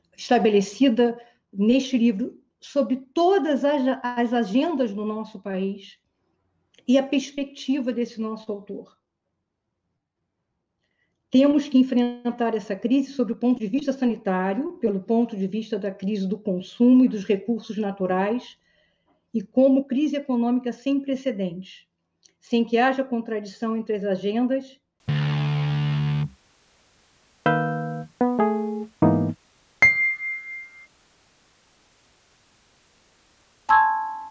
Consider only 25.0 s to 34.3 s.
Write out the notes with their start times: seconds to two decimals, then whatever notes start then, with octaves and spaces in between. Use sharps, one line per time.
25.09 D2
27.46 D#3 A#3 B4 F5 E6 G6
28.21 B3
28.39 A3 G#4
29.02 G#2 E3 A#3 B3 D#4
29.82 C7
33.69 G#5 A5 C6 C#6 E6 G#6